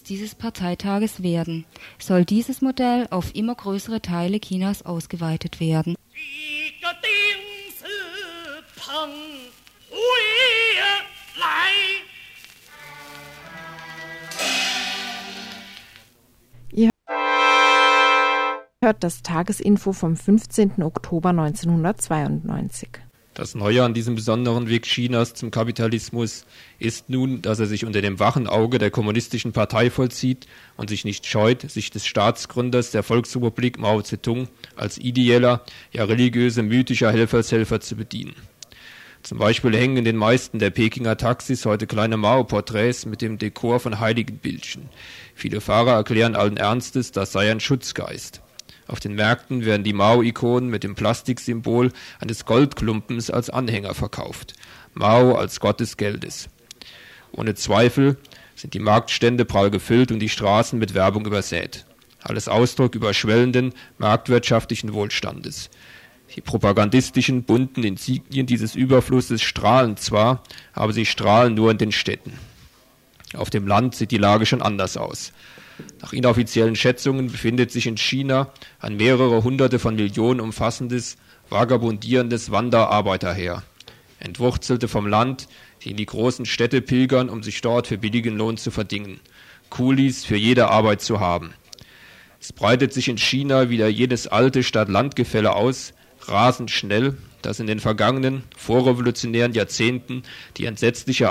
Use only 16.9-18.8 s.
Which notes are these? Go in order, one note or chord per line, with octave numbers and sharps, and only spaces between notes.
D4 A4 B4 C5 E5 G5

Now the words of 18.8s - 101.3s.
hört das Tagesinfo vom 15. Oktober 1992. Das Neue an diesem besonderen Weg Chinas zum Kapitalismus ist nun, dass er sich unter dem wachen Auge der kommunistischen Partei vollzieht und sich nicht scheut, sich des Staatsgründers der Volksrepublik Mao Zedong als ideeller, ja religiöse, mythischer Helfershelfer zu bedienen. Zum Beispiel hängen in den meisten der Pekinger Taxis heute kleine Mao-Porträts mit dem Dekor von Heiligenbildchen. Viele Fahrer erklären allen Ernstes, das sei ein Schutzgeist. Auf den Märkten werden die Mao-Ikonen mit dem Plastiksymbol eines Goldklumpens als Anhänger verkauft. Mao als Gott des Geldes. Ohne Zweifel sind die Marktstände prall gefüllt und die Straßen mit Werbung übersät. Alles Ausdruck überschwellenden marktwirtschaftlichen Wohlstandes. Die propagandistischen bunten Insignien dieses Überflusses strahlen zwar, aber sie strahlen nur in den Städten. Auf dem Land sieht die Lage schon anders aus. Nach inoffiziellen Schätzungen befindet sich in China ein mehrere hunderte von Millionen umfassendes, vagabundierendes Wanderarbeiterheer. Entwurzelte vom Land, die in die großen Städte pilgern, um sich dort für billigen Lohn zu verdingen. Kulis für jede Arbeit zu haben. Es breitet sich in China wieder jedes alte Stadt-Land-Gefälle aus, rasend schnell, das in den vergangenen, vorrevolutionären Jahrzehnten die entsetzliche